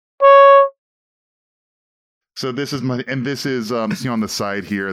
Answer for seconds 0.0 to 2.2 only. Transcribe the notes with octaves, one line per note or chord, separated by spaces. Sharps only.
C#5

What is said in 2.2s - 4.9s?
So this is my, and this is um, see on the side here.